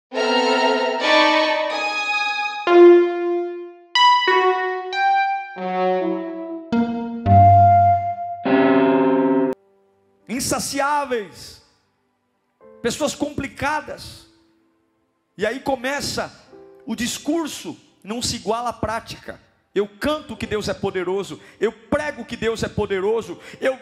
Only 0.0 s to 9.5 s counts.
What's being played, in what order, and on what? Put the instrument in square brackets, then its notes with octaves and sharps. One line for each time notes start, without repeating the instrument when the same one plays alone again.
[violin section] B3 C4 A4 E5 A#5 F6
D#4 D5 D#5 A5 B5 C#6
G#5 D#6
[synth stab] F4
B5
F#4
G5
[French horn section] F#3
E4
[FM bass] A#3
[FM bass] G2 [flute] F5
[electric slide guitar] C4 C#4 G4